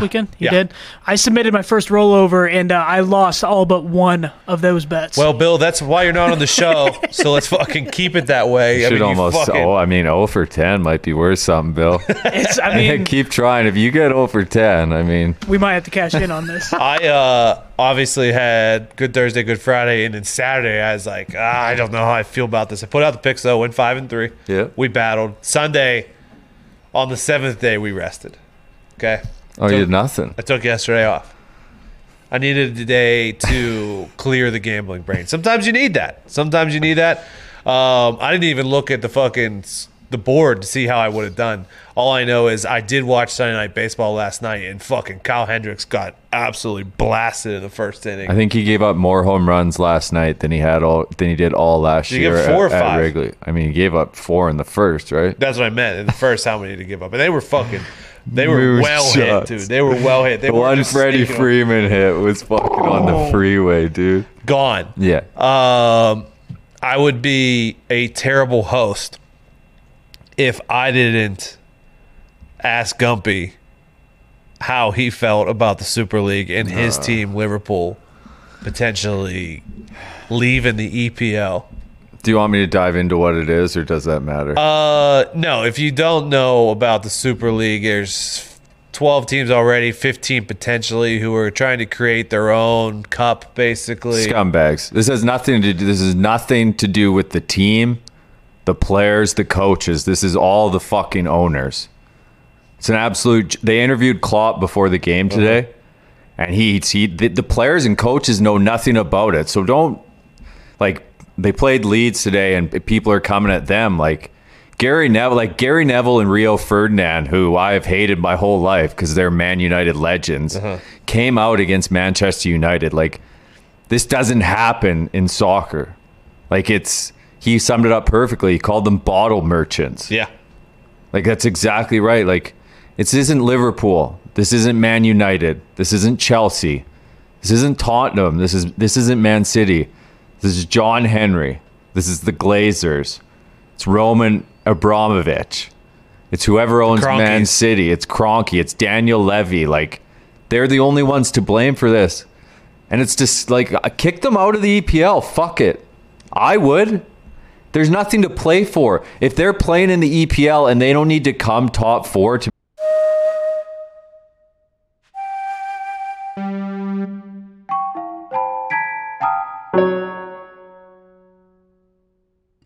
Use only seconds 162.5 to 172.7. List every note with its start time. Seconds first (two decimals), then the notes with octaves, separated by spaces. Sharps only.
162.79 D#5
165.15 G5
166.37 G3
167.69 G5 C#6
167.95 E4 F5
168.31 C5 G5 A5 B5
168.70 A5 A#5 G#6 B6 D7
169.20 F5 G5 A5 A#5 D#6 F6
169.73 F#3 C#5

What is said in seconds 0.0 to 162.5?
weekend? You Yeah. did. I submitted my first rollover and uh, I lost all but one of those bets. Well, Bill, that's why you're not on the show. so let's fucking keep it that way. I Should mean, you almost. fucking- oh, I mean, 0 for 10 might be worth something, Bill. it's, I mean, Keep trying. If you get 0 for 10, I mean, we might have to cash in on this. I uh, obviously had Good Thursday, Good Friday, and then Saturday I was like, ah, I don't know how I feel about this. I put out the picks though, went five and three. Yeah. We battled Sunday. On the seventh day, we rested. Okay. Oh, So- you did nothing. I took yesterday off. I needed a day to clear the gambling brain. Sometimes you need that. Sometimes you need that. Um, I didn't even look at the fucking the board to see how I would have done. All I know is I did watch Sunday Night Baseball last night, and fucking Kyle Hendricks got absolutely blasted in the first inning. I think he gave up more home runs last night than he had all than he did all last Did year. give four or at, at five? Wrigley. I mean, he gave up four in the first, right? That's what I meant in the first. How many to give up? And they were fucking. They were Moose well shots. hit, dude. They were well hit. They The one Freddie. Freeman hit was fucking on the freeway, dude. gone. Yeah. Um, I would be a terrible host if I didn't ask Gumpy how he felt about the Super League and his team, Liverpool, potentially leaving the EPL. Do you want me to dive into what it is, or does that matter? Uh, no, if you don't know about the Super League, there's 12 teams already, 15 potentially, who are trying to create their own cup, basically. Scumbags. This has nothing to do. This is nothing to do with the team, the players, the coaches. This is all the fucking owners. It's an absolute. They interviewed Klopp before the game today, and he, he the, the players and coaches know nothing about it. So don't like they played Leeds today, and people are coming at them like. Gary Neville, like Gary Neville and Rio Ferdinand, who I have hated my whole life because they're Man United legends, uh-huh. came out against Manchester United. Like, this doesn't happen in soccer. Like it's he summed it up perfectly. He called them bottle merchants. Yeah. Like that's exactly right. Like this isn't Liverpool. This isn't Man United. This isn't Chelsea. This isn't Tottenham. This is this isn't Man City. This is John Henry. This is the Glazers. It's Roman Abramovich. It's whoever owns Man City. It's Kroenke. It's Daniel Levy. Like they're the only ones to blame for this. And it's just like kick them out of the EPL. Fuck it. I would. There's nothing to play for. If they're playing in the EPL and they don't need to come top 4 to